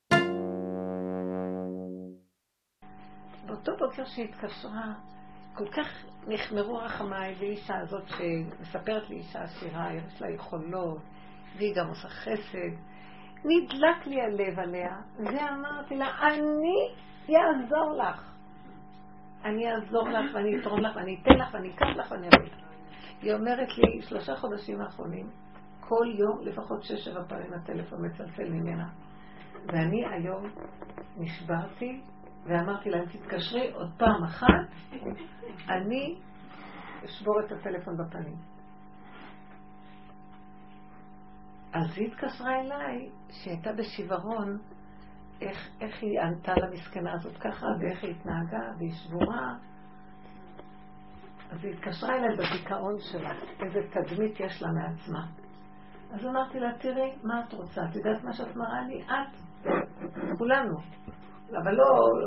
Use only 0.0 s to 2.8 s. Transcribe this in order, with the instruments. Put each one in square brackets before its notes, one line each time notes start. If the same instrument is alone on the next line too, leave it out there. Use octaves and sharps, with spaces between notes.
[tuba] F#2 [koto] F4 F5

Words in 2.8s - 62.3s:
באותו בוקר שהיא התקשרה, כל כך נחמרו רחמיי, ואישה הזאת שמספרת לי אישה עשירה, יש לה יכולות, והיא גם עושה חסד. נדלק לי הלב עליה, ואמרתי לה, אני אעזור לך. אני אעזור לך, ואני אתרום לך, ואני אתן לך, ואני אקח לך, ואני אביא לך. היא אומרת לי, שלושה חודשים האחרונים, כל יום לפחות שש שבע פעמים הטלפון מצלצל ממנה. ואני היום נשברתי ואמרתי להם, תתקשרי עוד פעם אחת, אני אשבור את הטלפון בפנים. אז היא התקשרה אליי, שהייתה בשיוורון, איך, איך היא ענתה למסכנה הזאת ככה, ואיך היא התנהגה, והיא שבורה. אז היא התקשרה אליי בדיכאון שלה, איזה תדמית יש לה מעצמה. אז אמרתי לה, תראי, מה את רוצה? את יודעת מה שאת מראה לי? את, כולנו. אבל לא,